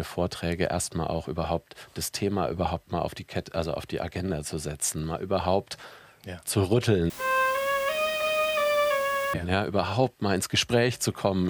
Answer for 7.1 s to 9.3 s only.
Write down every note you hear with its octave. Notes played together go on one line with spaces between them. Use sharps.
C5
C#5
D#5
D#5
D5
C#5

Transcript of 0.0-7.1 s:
Vorträge erstmal auch überhaupt das Thema überhaupt mal auf die Kette, also auf die Agenda zu setzen, mal überhaupt ja. zu rütteln,